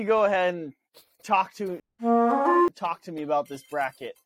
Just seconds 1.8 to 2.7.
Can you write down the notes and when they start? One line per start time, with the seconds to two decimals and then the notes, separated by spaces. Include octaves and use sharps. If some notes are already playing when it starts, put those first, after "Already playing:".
2.01 A#3
2.31 C#4
2.46 F4